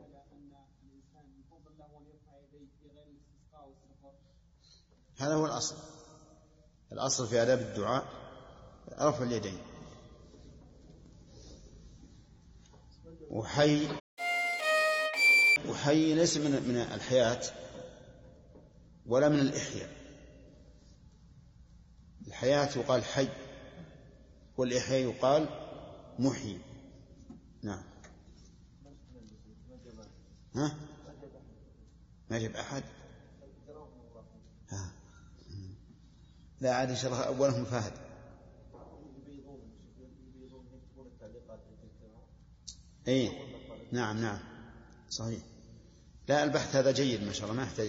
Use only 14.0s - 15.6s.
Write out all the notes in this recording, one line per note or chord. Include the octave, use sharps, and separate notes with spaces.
F5
D#5
D7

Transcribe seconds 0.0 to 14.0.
على أن الإنسان يفضل له أن يرفع يديه في غير الاستسقاء والسفر هذا هو الأصل. الأصل في آداب الدعاء رفع اليدين. وحي